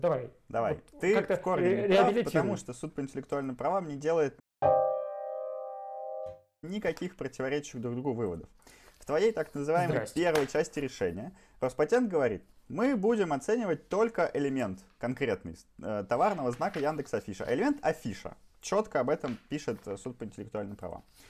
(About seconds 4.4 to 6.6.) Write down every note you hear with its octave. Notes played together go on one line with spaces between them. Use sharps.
C5 D5 D#5 G5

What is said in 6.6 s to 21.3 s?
никаких противоречивых друг другу выводов. В твоей так называемой Здрасте. первой части решения Роспатент говорит, мы будем оценивать только элемент конкретный э, товарного знака Яндекс Афиша. Элемент Афиша четко об этом пишет э, суд по интеллектуальным правам.